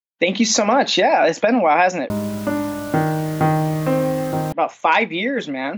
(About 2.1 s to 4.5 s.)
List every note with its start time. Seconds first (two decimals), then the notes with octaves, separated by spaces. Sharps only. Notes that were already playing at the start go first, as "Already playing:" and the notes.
Already playing: G#2 G3
2.47 D4
2.94 D#3
3.41 D#3
3.86 C4
4.33 D#3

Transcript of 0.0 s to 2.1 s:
Thank you so much. Yeah, it's been a while, hasn't it?